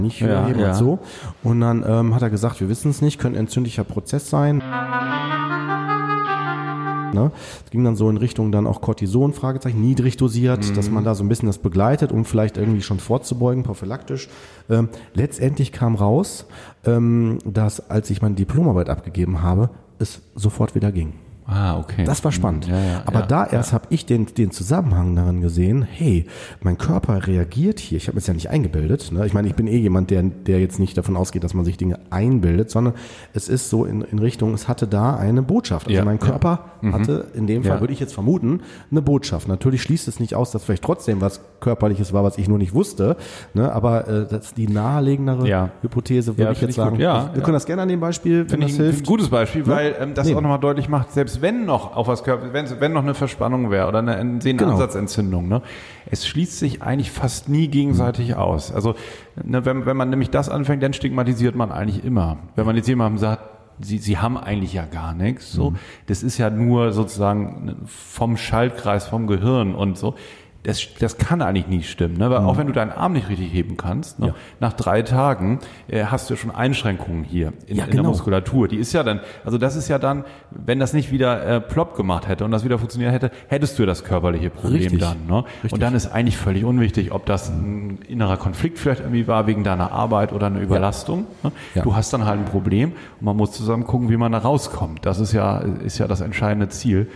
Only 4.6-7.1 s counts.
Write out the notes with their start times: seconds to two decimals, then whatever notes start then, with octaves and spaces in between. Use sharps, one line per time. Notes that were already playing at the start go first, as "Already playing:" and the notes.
Already playing: C3
4.72 B3
4.92 B3
5.01 C3
5.10 D3 D4
5.30 D#4
5.50 F4
5.68 G4
5.88 G#4
6.08 G#4
6.27 D3 G4
6.46 F4
6.66 G4
6.86 G4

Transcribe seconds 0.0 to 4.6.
nicht Ja, ja. und so. Und dann ähm, hat er gesagt, wir wissen es nicht, könnte ein entzündlicher Prozess sein.